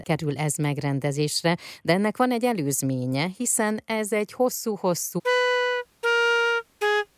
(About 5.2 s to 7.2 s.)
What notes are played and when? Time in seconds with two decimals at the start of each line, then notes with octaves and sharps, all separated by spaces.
5.25 B4
6.03 A#4
6.81 G#4